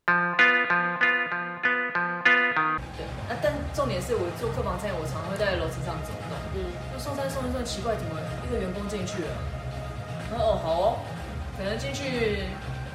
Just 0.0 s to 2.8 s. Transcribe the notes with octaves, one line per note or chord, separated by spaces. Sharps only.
F3
B3 F4
F3
B3 F4
F3
B3 F4
F3
B3 F4
D#3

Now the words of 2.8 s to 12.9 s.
对，那但重点是我做客房餐饮，我常常会在楼层上走动。嗯，就送餐送一送，奇怪，怎么一个员工进去了？然后哦，好哦，可能进去